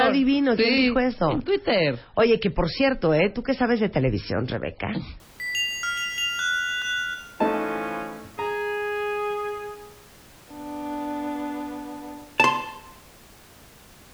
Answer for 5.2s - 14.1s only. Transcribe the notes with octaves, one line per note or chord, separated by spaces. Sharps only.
B6
F7
F6
F7
F7
F#6
F#6
E3 F3 A3 C#4 D#4 A5
G#4 A#5
B3 D4
A5 C6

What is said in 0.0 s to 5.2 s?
está divino. ¿Quién Sí, dijo eso? En Twitter. Oye, que por cierto, ¿eh? ¿Tú qué sabes de televisión, Rebeca?